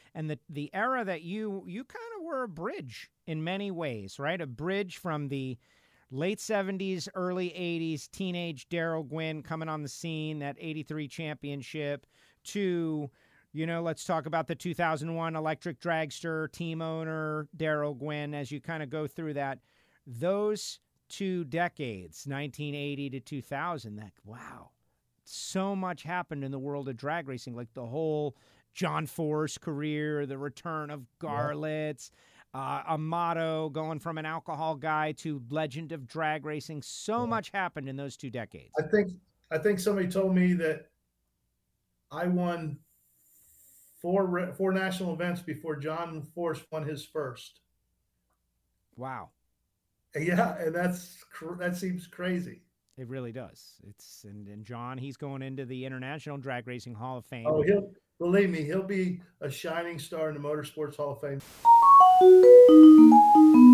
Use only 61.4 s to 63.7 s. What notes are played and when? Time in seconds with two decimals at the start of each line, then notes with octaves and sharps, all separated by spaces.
61.65 A#5
61.82 C#6
62.00 F#5
62.21 F#4
62.43 B4
62.69 D#4
62.83 D#4
62.98 A#3
63.12 G#5
63.35 D#4
63.54 B3